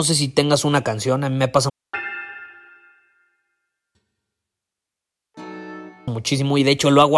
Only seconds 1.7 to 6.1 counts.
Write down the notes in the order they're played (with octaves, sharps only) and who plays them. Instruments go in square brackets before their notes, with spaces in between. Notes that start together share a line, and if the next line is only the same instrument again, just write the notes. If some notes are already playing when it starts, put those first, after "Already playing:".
[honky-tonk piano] F6 G6 A6 C7 D#7 E7
[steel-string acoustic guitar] G2 F#3 D#4 [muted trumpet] A4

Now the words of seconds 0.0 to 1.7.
sé si tengas una canción, a mí me pasa